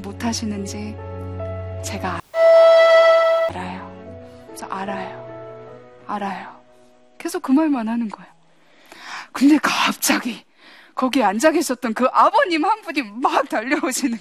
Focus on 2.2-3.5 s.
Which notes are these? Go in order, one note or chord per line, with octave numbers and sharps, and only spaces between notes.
E5